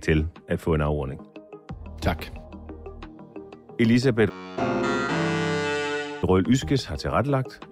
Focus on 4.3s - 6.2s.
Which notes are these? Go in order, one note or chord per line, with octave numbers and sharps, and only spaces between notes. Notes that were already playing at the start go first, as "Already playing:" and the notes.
Already playing: F#2
C#2 G2 B2 G3 C4 F4
C#3
G2 D3 E3 A3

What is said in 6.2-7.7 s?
Røhl Yskes har tilrettelagt,